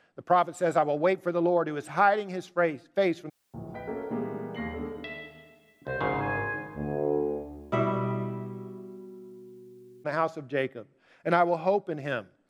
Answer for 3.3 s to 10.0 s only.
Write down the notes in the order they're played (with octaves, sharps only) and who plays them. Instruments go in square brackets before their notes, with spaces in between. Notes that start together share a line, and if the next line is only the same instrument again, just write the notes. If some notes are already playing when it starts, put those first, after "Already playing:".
[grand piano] D1 A#1
B4 D#5 G5 B6
A3 A#3 C#4 F#4 A4 A#4
A#2 E3 G3 G#3 A#3 B3
D#2 A#6 C7 F#7
D#3 G#3 B3 D4 A4
[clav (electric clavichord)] E5
[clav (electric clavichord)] C2 [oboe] C5
[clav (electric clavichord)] G#1 G#2 C#3 [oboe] C6
[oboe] G#5
[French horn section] D2
[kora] B2 G3 E4 E5